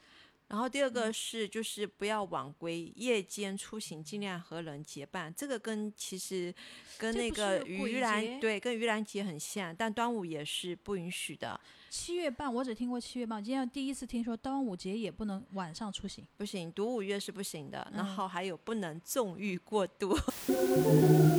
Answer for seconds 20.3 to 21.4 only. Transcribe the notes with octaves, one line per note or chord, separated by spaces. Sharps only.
C4 F#4
F#4
D#3
A4
D#3 F#4
F4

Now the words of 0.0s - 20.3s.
然后第二嗯个是就是不要晚归，夜间出行尽量和人结伴，这个跟其实跟那个盂兰对跟盂兰节很像，但端午也是不允许的，七月半，我只听过七月半，今天第一次听说端午节也不能晚上出行，不行，读五月是不行的，然嗯后还有不能纵欲过度。